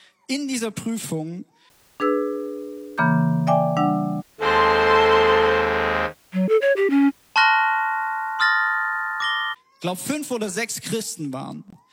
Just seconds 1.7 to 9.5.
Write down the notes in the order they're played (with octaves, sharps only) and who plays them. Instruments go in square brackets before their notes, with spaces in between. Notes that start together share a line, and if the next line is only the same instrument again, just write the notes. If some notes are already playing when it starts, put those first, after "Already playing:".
[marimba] D4 G#4 B4 E6
C#3 E3 A#3 B5 D6 G6
D5 E5 G5 G#5 D6
G3 D4 F#5 E6
[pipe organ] D#2 G#3 C4 [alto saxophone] A4 [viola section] C5 A5 C6
[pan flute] F#3
A4
C#5
G4
C#4
[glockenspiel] A5 C6 C#6 F6 F#6 A#6
C6 D#6 F6 A6 A#6
D6 A#6 G7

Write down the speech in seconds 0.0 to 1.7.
in dieser Prüfung,